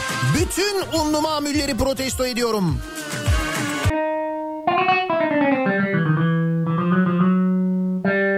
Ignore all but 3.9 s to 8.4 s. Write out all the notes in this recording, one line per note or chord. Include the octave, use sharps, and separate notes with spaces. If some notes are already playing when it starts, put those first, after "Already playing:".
Already playing: D#4
F4
F#4
F#4
E4
D#4
D4
C#4
C4
G3
G3
E3
D#3
E3
E3
F3
F#3
F3
F#3
G3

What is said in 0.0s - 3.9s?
Bütün unlu mamulleri protesto ediyorum.